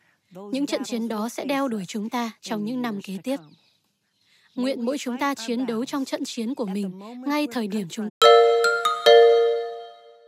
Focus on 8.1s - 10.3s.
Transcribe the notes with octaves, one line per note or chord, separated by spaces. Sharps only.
A#4 D5 F5 E6
F6
D#6
A#4 D5 F5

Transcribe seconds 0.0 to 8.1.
Những trận chiến đó sẽ đeo đuổi chúng ta trong những năm kế tiếp. Nguyện mỗi chúng ta chiến đấu trong trận chiến của mình ngay thời điểm chúng